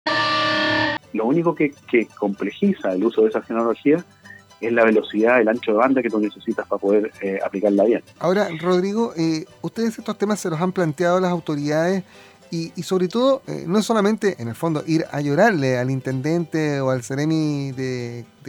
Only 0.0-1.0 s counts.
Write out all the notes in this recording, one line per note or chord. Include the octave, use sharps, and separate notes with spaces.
D#4 D5